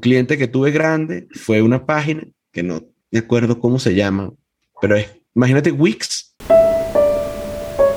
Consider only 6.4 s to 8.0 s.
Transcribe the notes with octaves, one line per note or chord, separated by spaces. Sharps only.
E5
D5
C#5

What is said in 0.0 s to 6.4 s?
cliente que tuve grande fue una página que no me acuerdo cómo se llama, pero es, imagínate Wix,